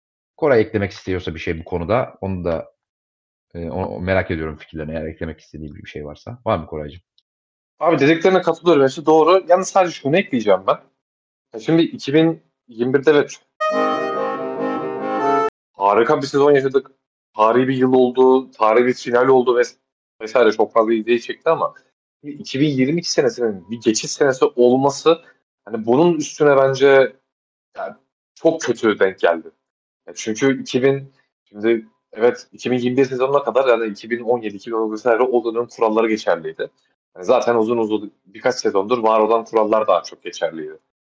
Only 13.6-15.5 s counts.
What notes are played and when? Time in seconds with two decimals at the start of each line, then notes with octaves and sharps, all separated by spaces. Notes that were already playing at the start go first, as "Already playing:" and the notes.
Already playing: D#5
13.72 D#3 G#3 C4
13.92 C3
14.14 D#3 G#3 C4
14.34 C3
14.55 D#3 G#3 C4
14.75 C3
14.96 D#3 G#3 C4
15.17 C#3 A4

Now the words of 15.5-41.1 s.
harika bir sezon yaşadık. Tarihi bir yıl oldu. Tarihi bir final oldu ves vesaire çok fazla izleyici çekti ama 2022 senesinin bir geçiş senesi olması hani bunun üstüne bence yani çok kötü denk geldi. Yani çünkü 2000 şimdi evet 2021 sezonuna kadar yani 2017 2019 vesaire o dönem kuralları geçerliydi. Yani zaten uzun uzun birkaç sezondur var olan kurallar daha çok geçerliydi.